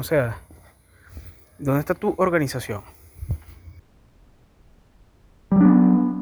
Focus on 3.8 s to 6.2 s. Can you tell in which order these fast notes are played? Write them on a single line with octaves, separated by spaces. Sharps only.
G3 F#3 D4 B3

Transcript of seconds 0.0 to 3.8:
O sea, ¿dónde está tu organización?